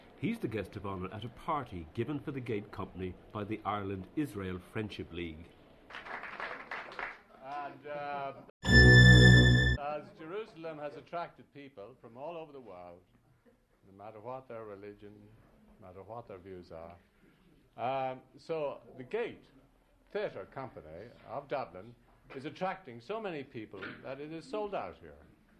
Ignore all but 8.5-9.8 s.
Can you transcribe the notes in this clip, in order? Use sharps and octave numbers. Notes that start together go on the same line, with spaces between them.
B1 A6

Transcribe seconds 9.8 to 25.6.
as Jerusalem has attracted people from all over the world, no matter what their religion, no matter what their views are. Um, so the Gate Theatre Company of Dublin is attracting so many people that it is sold out here.